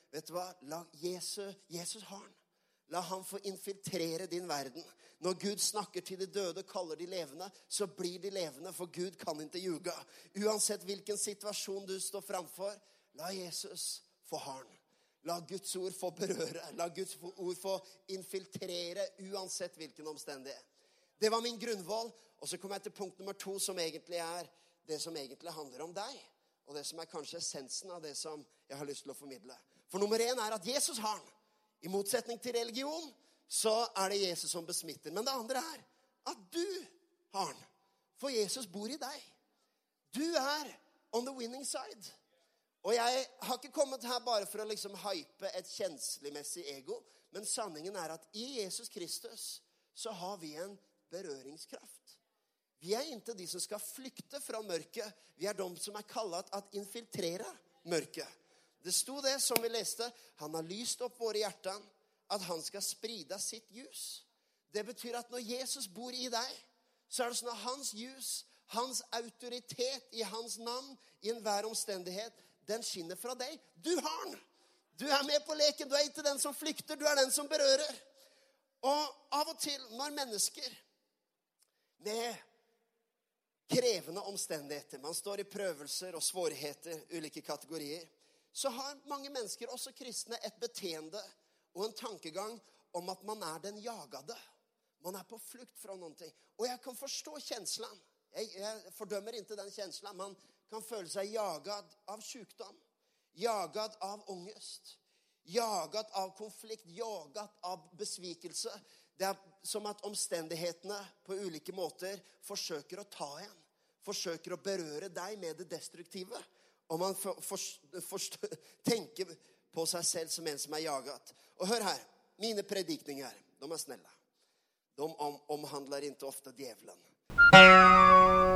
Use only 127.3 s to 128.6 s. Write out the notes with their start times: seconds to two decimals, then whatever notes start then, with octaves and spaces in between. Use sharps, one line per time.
127.38 F6
127.53 F#3 F6
127.68 E6
127.82 D#6
127.98 D6
128.12 C#6
128.27 D6